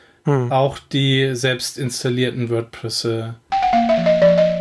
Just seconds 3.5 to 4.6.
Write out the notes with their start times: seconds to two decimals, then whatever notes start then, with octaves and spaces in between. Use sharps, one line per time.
3.52 G5
3.63 F#5
3.73 A#3 F5
3.89 E5
3.97 F3
4.06 D#5
4.22 F3 D5
4.38 D#5